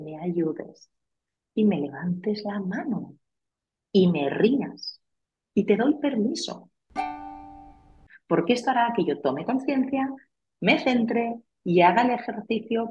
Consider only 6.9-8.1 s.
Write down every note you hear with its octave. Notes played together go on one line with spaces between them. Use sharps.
D4 F#5 G5 A5